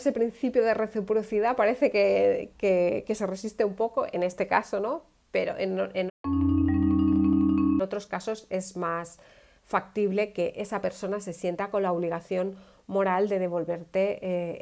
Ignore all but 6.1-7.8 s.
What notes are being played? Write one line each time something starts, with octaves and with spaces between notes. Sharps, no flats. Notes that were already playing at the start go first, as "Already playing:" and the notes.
F2 C#4
D#4
C#4
D#4
C#4
G3 D#4
C#4
D#4
C#4
D#4
C#4
G3 D#4
C#4
D#4
C#4
D#4
C#4